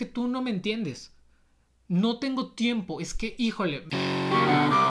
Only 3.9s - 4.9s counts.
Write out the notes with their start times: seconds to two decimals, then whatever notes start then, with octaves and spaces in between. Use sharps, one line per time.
3.93 C#3 F#3
4.32 A#3 G4 C#6
4.47 B2 D3 F#5
4.70 C2 D6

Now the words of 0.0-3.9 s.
tú no me entiendes. No tengo tiempo, es que, híjole,